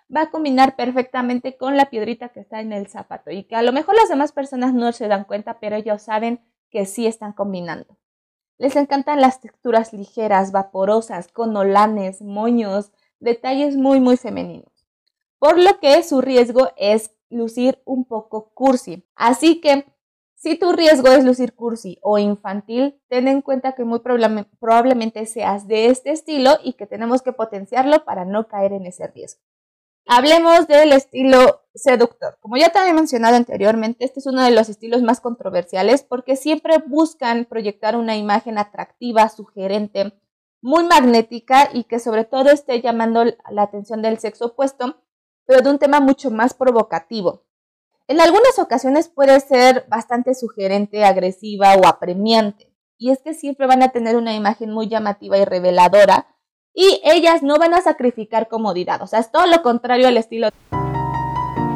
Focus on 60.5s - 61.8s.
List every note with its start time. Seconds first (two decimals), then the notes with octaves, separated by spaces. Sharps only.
60.72 C2 C3 D#3 B5
60.94 A#5
61.14 A#5
61.36 B5
61.56 D3 F3 A#3 A#5